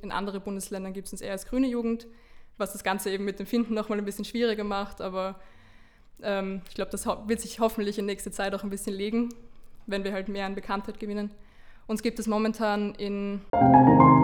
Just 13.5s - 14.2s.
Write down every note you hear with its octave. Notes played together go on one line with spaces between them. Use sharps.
F5
C3 G5
G#5
D#3 A#5
C6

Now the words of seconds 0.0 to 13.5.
In anderen Bundesländern gibt es uns eher als Grüne Jugend, was das Ganze eben mit dem Finden nochmal ein bisschen schwieriger macht. Aber ähm, ich glaube, das wird sich hoffentlich in nächster Zeit auch ein bisschen legen, wenn wir halt mehr an Bekanntheit gewinnen. Uns gibt es momentan in